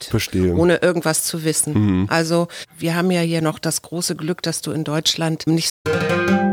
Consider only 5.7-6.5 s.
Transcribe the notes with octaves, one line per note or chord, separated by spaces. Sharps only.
D#3
F3
D#3
F3
G3